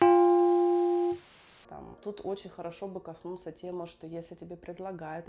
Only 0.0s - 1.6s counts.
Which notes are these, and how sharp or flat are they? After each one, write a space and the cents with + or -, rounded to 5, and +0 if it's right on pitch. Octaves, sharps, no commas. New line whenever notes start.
F4 +0 G5 +40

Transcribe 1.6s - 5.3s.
там. Тут очень хорошо бы коснуться темы, что если тебе предлагают,